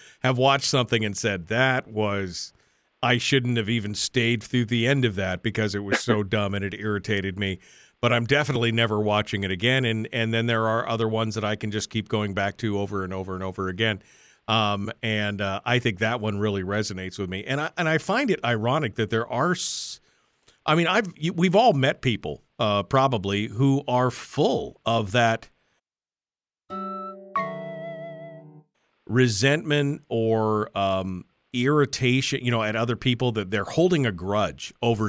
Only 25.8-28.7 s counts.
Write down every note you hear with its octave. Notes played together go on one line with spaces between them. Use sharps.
G3 F#4 E6
D3 D#3 F#3 E5 C#6 A#6 C7